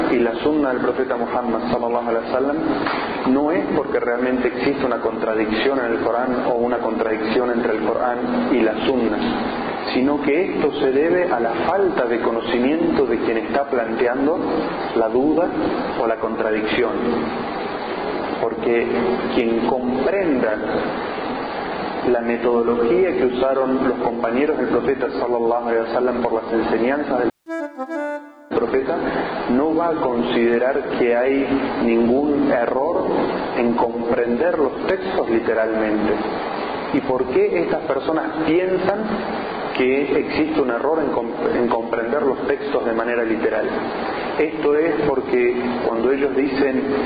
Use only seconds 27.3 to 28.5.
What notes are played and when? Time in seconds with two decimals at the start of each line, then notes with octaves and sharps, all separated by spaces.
27.49 E4
27.60 D4
27.77 C4
27.89 E4
27.95 D4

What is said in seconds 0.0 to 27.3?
y la Sunna del profeta Muhammad no es porque realmente existe una contradicción en el Corán o una contradicción entre el Corán y la Sunna, sino que esto se debe a la falta de conocimiento de quien está planteando la duda o la contradicción. Porque quien comprenda la metodología que usaron los compañeros del profeta sallallahu alaihi wasallam por las enseñanzas del